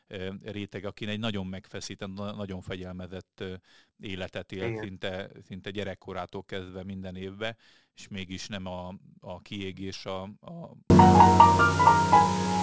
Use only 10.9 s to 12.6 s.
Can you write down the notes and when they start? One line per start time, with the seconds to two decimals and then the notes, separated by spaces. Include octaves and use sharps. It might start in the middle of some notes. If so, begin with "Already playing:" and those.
Already playing: G#1 F#2 F3 A#3
10.99 F#5 A#5
11.15 G#5
11.19 F#5 A#5
11.40 A#5 D6
11.59 D6 F6
11.79 B5
11.86 A#5 D6
12.12 G#5 B5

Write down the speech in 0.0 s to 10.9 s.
réteg, aki egy nagyon megfeszített, nagyon fegyelmezett életet él, szinte, szinte gyerekkorától kezdve minden évbe, és mégis nem a, a kiégés a, a,